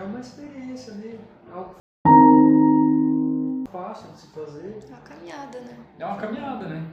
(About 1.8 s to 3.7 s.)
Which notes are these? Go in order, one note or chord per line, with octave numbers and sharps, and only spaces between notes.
D#3 C4 A#5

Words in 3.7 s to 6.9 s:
fácil de se fazer. uma caminhada, né? É uma caminhada, né?